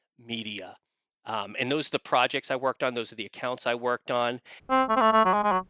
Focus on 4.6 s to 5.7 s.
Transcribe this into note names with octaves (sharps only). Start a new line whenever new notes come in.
C4
A3
C4
A3
A3
F#3
G#3
G#3
F#3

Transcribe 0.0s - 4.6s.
media. Um, and those are the projects I worked on. Those are the accounts I worked on.